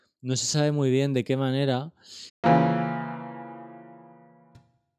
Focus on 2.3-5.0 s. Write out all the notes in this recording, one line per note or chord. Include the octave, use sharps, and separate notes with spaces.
C#3 E3 F3 A#3